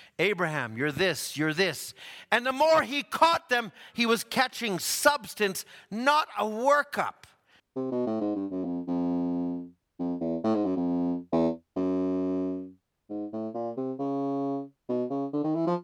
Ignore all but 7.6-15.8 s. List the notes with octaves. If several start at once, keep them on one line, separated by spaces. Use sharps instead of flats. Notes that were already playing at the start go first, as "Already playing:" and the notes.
C3
B2
A2
G#2
G2
F#2
F2
F2
F2
E2
A2
G#2
F#2
F2
E2
F#2
G#2
A2
A#2
C3
C#3
B2
C#3
D3
D#3
E3
F3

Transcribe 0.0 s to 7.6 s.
Abraham, you're this, you're this. And the more he caught them, he was catching substance, not a workup,